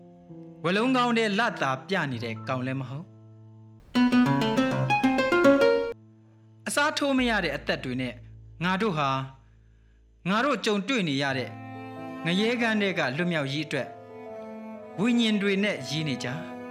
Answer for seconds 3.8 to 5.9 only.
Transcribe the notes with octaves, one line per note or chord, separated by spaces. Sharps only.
B3
B3
C#3
A3
C4
C2
G#5
C4
C5
F4
C#4
A#4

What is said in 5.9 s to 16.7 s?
အစားထိုးမရတဲ့အသက်တွေနဲ့ငါတို့ဟာငါတို့ကြုံတွေ့နေရတဲ့ငရဲကန်းတွေကလွတ်မြောက်ရေးအတွက်ဝိညာဉ်တွေနဲ့ရည်နေကြ